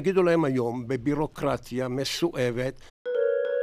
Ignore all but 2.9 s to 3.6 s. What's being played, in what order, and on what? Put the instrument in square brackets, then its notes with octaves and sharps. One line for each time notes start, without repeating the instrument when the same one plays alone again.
[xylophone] B4
[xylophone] A#4 [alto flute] C#5
[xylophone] B4 [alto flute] C#5